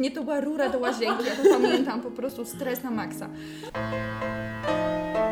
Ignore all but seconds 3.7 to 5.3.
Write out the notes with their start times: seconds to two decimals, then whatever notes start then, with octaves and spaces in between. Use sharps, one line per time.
3.75 A2 C5
3.92 C5
4.21 A2 C5
4.63 D5
4.67 F3 D#4 D#5
5.14 A3 E4 E5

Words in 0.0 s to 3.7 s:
Nie, to była rura do łazienki, ja to pamiętam, po prostu stres na maksa.